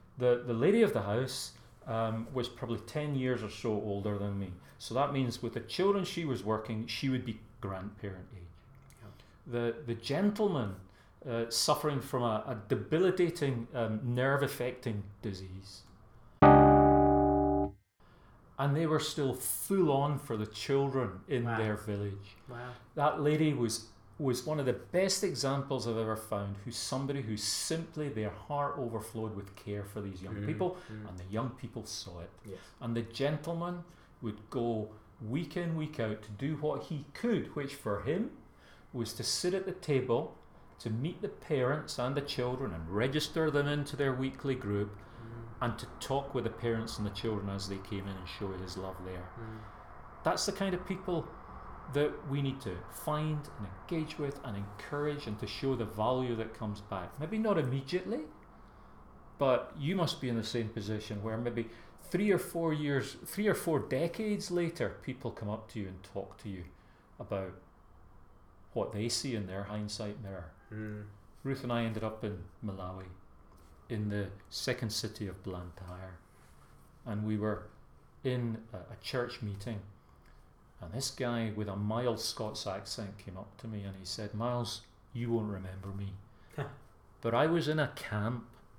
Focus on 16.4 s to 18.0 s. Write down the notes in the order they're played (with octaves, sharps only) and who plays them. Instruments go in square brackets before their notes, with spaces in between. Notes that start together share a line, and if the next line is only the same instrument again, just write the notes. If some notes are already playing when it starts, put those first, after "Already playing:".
[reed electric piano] C#2 D4 G4 D#5 F#5 G#5